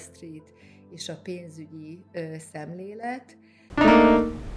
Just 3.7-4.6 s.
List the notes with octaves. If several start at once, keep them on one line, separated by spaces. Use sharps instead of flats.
A3 A#3 D4 D#4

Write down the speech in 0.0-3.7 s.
Street és a pénzügyi szemlélet,